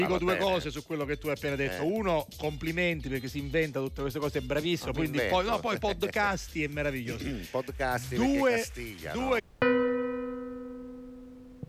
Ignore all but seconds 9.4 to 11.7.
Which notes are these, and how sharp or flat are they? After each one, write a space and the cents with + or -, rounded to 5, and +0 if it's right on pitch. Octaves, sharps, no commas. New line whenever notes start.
C4 -45 B4 -20